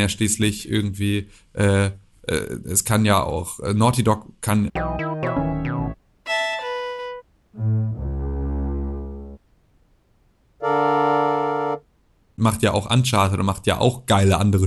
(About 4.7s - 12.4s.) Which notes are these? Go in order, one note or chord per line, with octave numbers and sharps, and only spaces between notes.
B1 E3 D#5 G5
D#3 E4
B2 E3 C#5 E5
D1 D#3 C#4
B2
A1
E5 A5
B4
A2
C#2
D3 A4 A#4 D5 F5